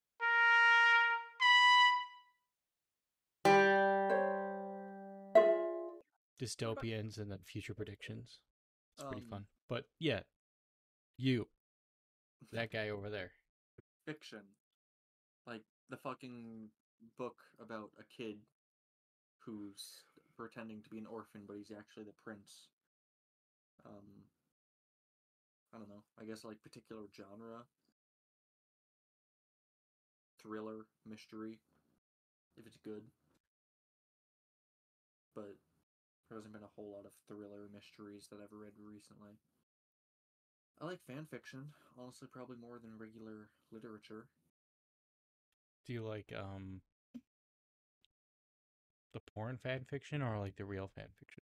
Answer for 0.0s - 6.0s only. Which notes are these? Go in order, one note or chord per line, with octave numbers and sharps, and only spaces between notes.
A#4
B5
G3
C5 C#5
F4 G#4 E5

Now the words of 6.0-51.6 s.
dystopians and then future predictions. It's pretty Um, fun. But yeah, you, that guy over there. fiction. Like the fucking book about a kid who's pretending to be an orphan, but he's actually the prince. Um, I don't know. I guess like particular genre. Thriller, mystery, if it's good. But there hasn't been a whole lot of thriller mysteries that I've read recently. I like fan fiction, honestly, probably more than regular literature. Do you like um the porn fan fiction or like the real fan fiction?